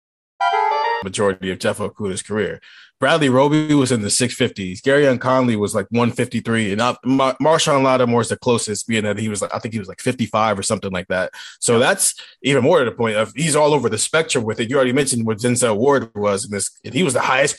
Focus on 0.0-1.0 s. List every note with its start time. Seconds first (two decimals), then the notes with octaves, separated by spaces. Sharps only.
0.41 F5 G5 B5
0.53 G#4 A4
0.71 D5
0.84 A#5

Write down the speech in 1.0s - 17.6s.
majority of Jeff Okudah's career. Bradley Roby was in the 650s. Gareon Conley was like 153, and Mar- Marshon Lattimore is the closest, being that he was like I think he was like 55 or something like that. So that's even more to the point of he's all over the spectrum with it. You already mentioned what Denzel Ward was in this, and he was the highest